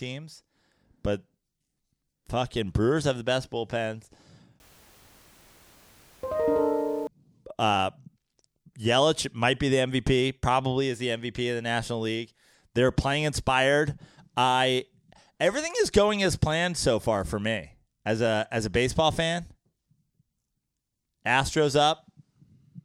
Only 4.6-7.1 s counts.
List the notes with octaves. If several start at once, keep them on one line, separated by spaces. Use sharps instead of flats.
C5
D#5
A#4
D4
A4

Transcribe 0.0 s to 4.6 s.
teams, but fucking Brewers have the best bullpens.